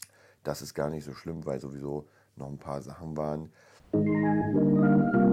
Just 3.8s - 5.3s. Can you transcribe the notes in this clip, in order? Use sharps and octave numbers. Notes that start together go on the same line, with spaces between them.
G#2 D#3 G#3 D#4
C6
A#5
G#5
D3 G3 A#3 D#4
D#5
F5
C3 G3 A#3 F4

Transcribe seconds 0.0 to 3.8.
das ist gar nicht so schlimm, weil sowieso noch ein paar Sachen waren.